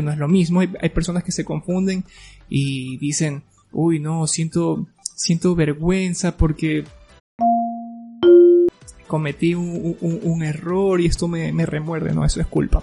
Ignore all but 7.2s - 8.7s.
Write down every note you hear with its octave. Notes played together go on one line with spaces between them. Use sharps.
A#3 F5
F4 C#5